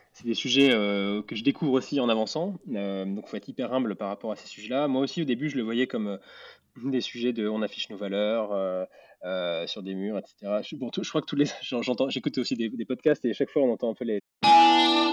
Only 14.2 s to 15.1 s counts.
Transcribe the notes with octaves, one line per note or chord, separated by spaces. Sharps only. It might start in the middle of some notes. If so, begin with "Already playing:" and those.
B3 D4 E4 G#5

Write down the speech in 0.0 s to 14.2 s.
des sujets que je découvre aussi en avançant. donc il faut être hyper humble par rapport à ces sujets-là. Moi aussi, au début, je le voyais comme des sujets de on affiche nos valeurs euh, euh, sur des murs, etc. Je, crois que tous les j'entends, j'écoute aussi des, podcasts et chaque fois on entend un peu les,